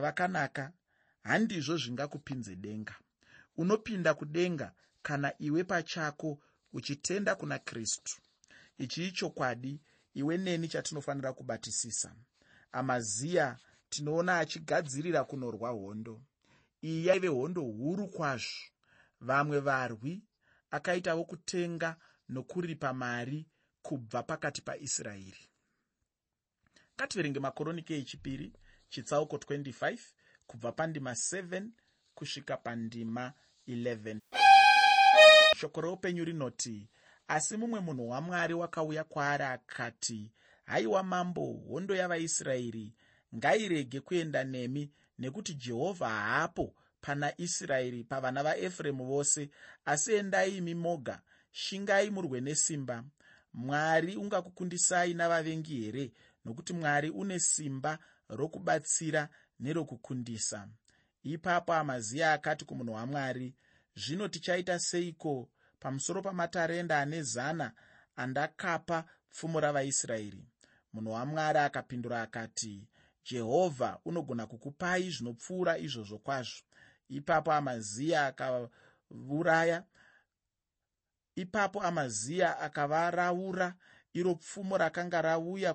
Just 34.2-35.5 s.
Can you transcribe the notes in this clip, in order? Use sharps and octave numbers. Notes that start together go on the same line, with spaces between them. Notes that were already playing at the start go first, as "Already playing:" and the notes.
G5 G#5
D#5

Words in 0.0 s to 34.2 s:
vakanaka handizvo zvingakupinze denga. Unopinda kudenga kana iwe pachako uchitenda kuna kristu. Ichi ichokwadi iwe neni chatinofanira kubatisisa. Amaziya tinoona achigadzirira kunorwa hondo. Iyi yaive hondo huru kwazvo. Vamwe varwi akaitavo kutenga nokuripa mari kubva pakati paisraeri. Ngativerenge makoronike echipiri chitsauko 25 kubva pandima 7 kusvika pandima 11